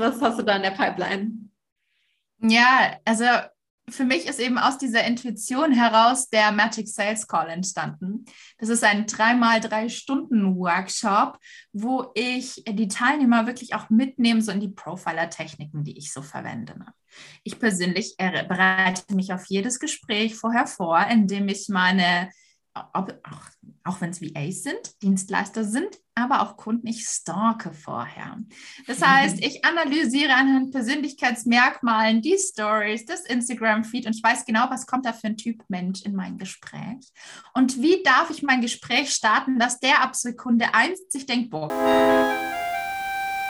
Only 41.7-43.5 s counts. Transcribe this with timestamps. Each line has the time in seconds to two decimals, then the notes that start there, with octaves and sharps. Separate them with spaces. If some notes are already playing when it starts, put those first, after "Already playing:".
Already playing: C4 E4 G#4
41.85 A#5
42.08 G#5
42.30 G5
42.52 F5
42.73 G5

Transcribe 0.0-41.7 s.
Was hast du da in der Pipeline? Ja, also für mich ist eben aus dieser Intuition heraus der Magic Sales Call entstanden. Das ist ein dreimal drei Stunden Workshop, wo ich die Teilnehmer wirklich auch mitnehme, so in die Profiler-Techniken, die ich so verwende. Ich persönlich bereite mich auf jedes Gespräch vorher vor, indem ich meine ob, auch, auch wenn es VAs sind, Dienstleister sind, aber auch Kunden, ich stalke vorher. Das heißt, ich analysiere anhand Persönlichkeitsmerkmalen die Stories, das Instagram-Feed und ich weiß genau, was kommt da für ein Typ Mensch in mein Gespräch. Und wie darf ich mein Gespräch starten, dass der ab Sekunde eins sich denkt, boah,